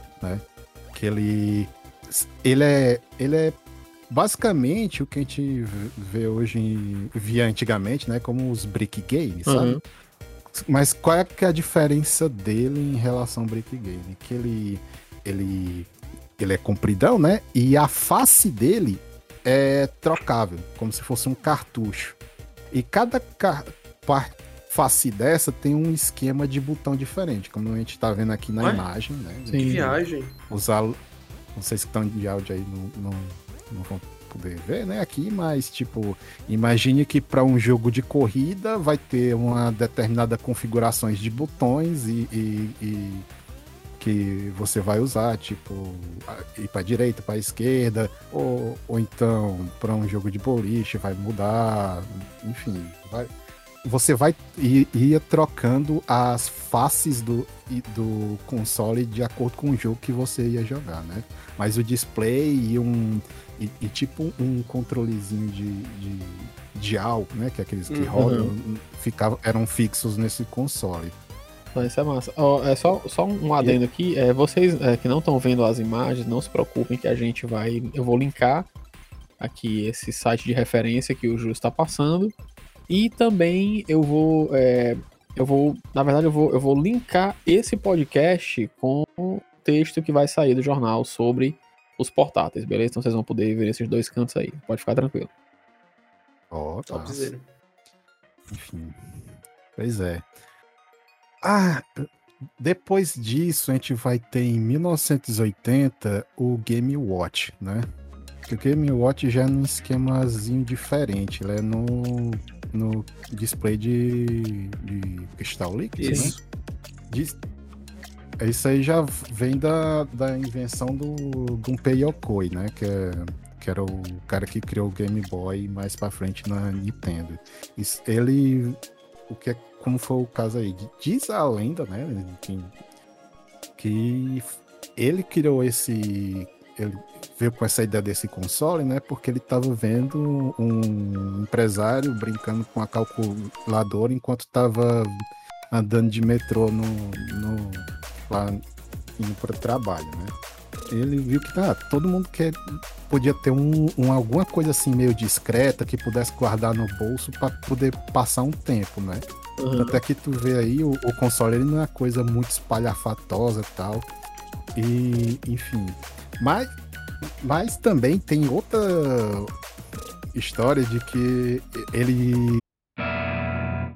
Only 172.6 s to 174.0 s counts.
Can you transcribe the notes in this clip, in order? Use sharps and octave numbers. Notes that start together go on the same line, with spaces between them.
B1 F2 A#3 B3 D5 E5